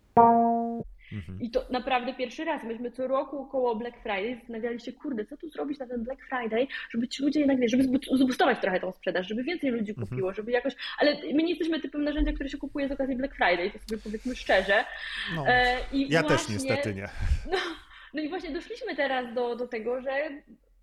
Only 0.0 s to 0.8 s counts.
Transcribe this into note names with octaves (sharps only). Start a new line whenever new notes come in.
A#3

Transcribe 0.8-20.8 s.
Mhm. I to naprawdę pierwszy raz. Myśmy co roku koło Black Friday zastanawiali się, kurde, co tu zrobić na ten Black Friday, żeby ci ludzie jednak, wiesz, żeby zbu- zbustować trochę tą sprzedaż, żeby więcej ludzi Mhm. kupiło, żeby jakoś... Ale my nie jesteśmy typem narzędzia, które się kupuje z okazji Black Friday, to sobie powiedzmy szczerze. No, E, i ja też właśnie- niestety nie. No i właśnie doszliśmy teraz do, do tego, że